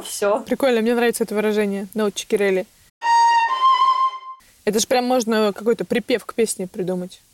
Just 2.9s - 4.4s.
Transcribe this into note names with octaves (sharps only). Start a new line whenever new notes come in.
A#5
C6